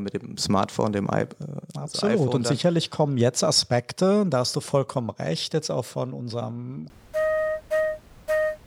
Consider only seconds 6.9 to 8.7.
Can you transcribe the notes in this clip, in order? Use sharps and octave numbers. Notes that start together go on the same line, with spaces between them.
D#5
D#5
D#5